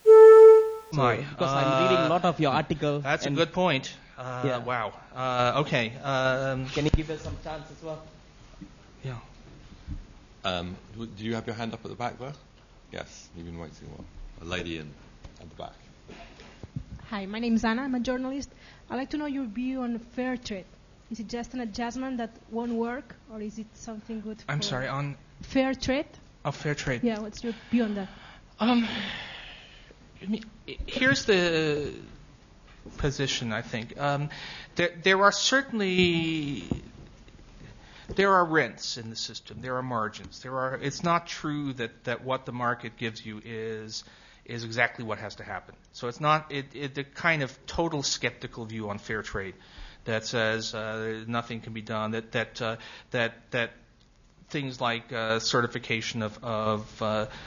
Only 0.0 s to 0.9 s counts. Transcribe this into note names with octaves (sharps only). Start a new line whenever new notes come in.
A4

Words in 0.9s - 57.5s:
So, my. because I'm reading a lot of your article. That's a good point. Uh, Yeah. Wow. Uh, okay. Um, Can you give us some chance as well? yeah. Um, do you have your hand up at the back there? Yes, you've been waiting a while. A lady in at the back. Hi, my name is Anna. I'm a journalist. I'd like to know your view on fair trade. Is it just an adjustment that won't work, or is it something good for I'm sorry. On fair trade? Oh, fair trade. Yeah, what's your view on that? Um, I mean, here's the position. I think um, there there are certainly there are rents in the system. There are margins. There are. It's not true that that what the market gives you is is exactly what has to happen. So it's not it, it the kind of total skeptical view on fair trade that says uh, nothing can be done. That that uh, that that things like uh, certification of of, uh,